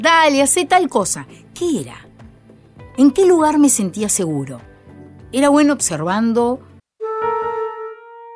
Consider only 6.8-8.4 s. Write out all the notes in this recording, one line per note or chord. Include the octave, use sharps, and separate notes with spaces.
A4
A#4
A#4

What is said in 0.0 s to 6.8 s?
Dale, hacé tal cosa. ¿Qué era? ¿En qué lugar me sentía seguro? Era bueno observando,